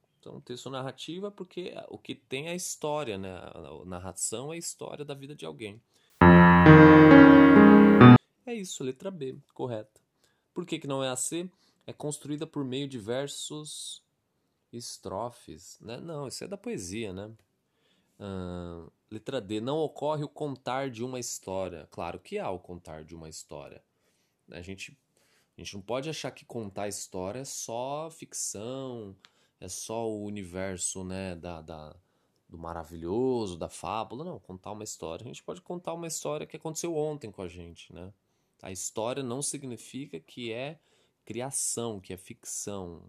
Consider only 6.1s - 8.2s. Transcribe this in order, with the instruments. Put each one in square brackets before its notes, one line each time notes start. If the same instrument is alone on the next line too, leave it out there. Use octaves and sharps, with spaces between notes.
[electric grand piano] F2
D#3
C#4
G#3
B2